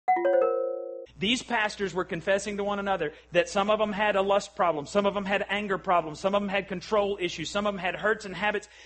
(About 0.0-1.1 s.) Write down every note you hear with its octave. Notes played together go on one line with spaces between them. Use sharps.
F#5
F4
C#5
C5
A#4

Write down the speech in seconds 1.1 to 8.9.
These pastors were confessing to one another that some of them had a lust problem, some of them had anger problems, some of them had control issues, some of them had hurts and habits.